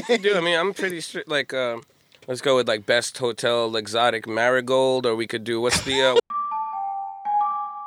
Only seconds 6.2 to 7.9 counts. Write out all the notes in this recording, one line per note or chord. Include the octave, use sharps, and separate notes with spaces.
D6
A5
G5
G#5
D6